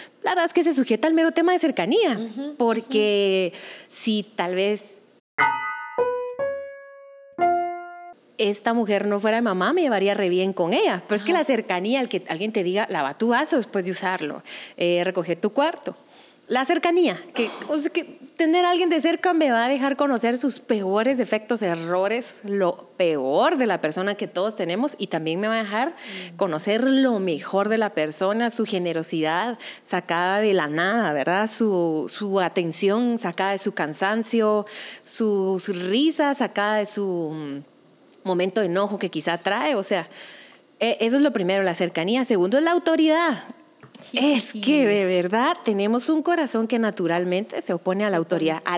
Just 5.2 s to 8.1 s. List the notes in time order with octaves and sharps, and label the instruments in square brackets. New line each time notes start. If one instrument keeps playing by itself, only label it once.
[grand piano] A5 A#5 D#6 F#6 B6 C7
B4
C#5
F4 F5